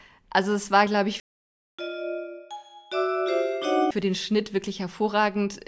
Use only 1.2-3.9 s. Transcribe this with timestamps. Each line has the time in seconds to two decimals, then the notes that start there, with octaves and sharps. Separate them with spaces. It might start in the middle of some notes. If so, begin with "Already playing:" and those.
1.79 F4 D5 D#5
2.51 G#5
2.92 F#4 D5 E5 D6 E6
3.26 F4 G4 C5 E5
3.62 D4 D#4 F#4 C#5 D#5 F#5